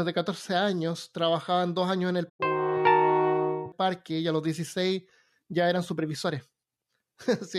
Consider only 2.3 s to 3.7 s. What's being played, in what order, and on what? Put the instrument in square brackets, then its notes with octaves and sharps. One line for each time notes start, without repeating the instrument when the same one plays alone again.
[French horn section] D#3 F#4 [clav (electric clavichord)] C5
[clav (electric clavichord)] A#4 A5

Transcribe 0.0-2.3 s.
de 14 años trabajaban dos años en el